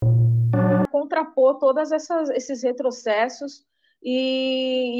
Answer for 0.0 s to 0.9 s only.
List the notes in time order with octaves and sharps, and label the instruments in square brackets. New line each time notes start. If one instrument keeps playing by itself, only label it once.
[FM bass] A#2
[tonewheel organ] F#3 D4